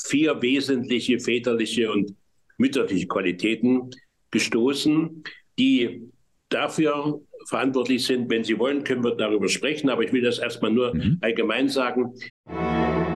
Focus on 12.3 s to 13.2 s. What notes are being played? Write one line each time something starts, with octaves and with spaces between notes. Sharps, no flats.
D#2 E3 F3 E4 F#4 A4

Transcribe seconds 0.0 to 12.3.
vier wesentliche väterliche und mütterliche Qualitäten gestoßen, die dafür verantwortlich sind. Wenn Sie wollen, können wir darüber sprechen, aber ich will das erstmal nur mhm. allgemein sagen,